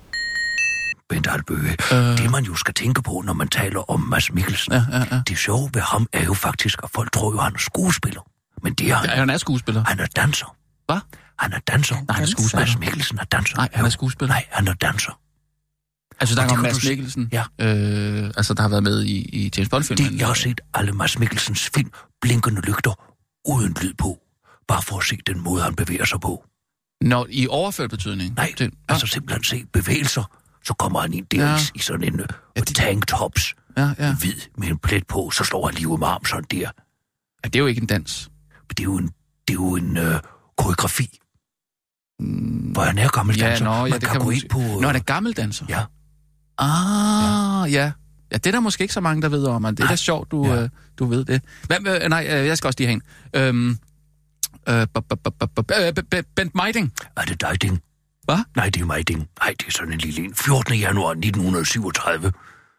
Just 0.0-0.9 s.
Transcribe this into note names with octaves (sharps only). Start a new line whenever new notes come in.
A#6
A#6
E7